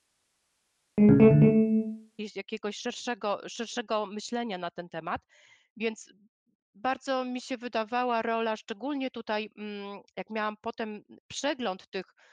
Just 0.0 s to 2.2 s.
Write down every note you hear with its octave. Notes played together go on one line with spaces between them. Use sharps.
G#3
C#3
A3
D3
A3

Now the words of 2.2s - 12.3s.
jakiegoś, szerszego, szerszego myślenia na ten temat. Więc bardzo mi się wydawała rola, szczególnie tutaj, mm, jak miałam potem przegląd tych